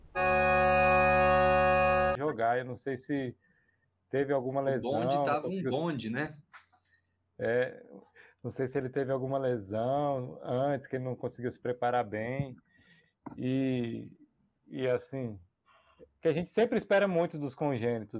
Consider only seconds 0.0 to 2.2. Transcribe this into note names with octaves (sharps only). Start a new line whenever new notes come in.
D2 F#4 C#5 G#5 D#6